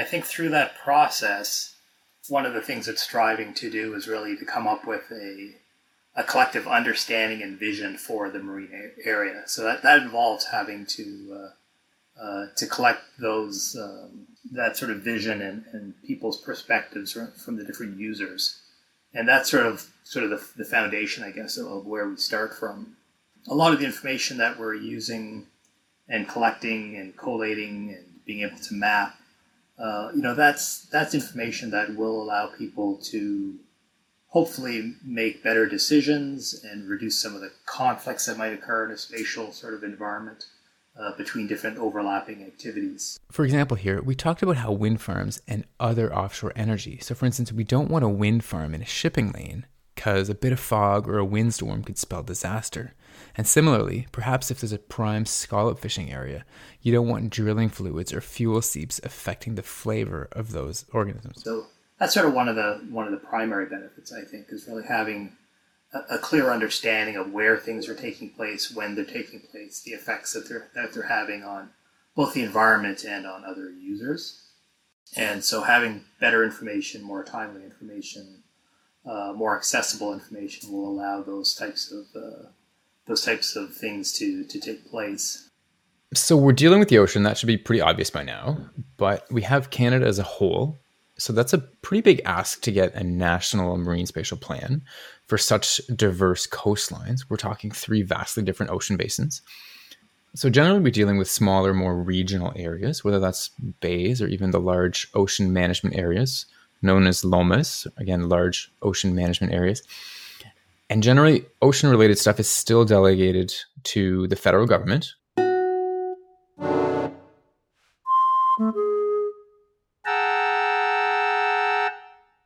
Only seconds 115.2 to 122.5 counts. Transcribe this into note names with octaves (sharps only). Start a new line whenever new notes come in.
F#4
F#2 B2 D3 D#3 F#3 D4
C6
A3
G#4
G#4 F#5 G5 A5 A#5 E6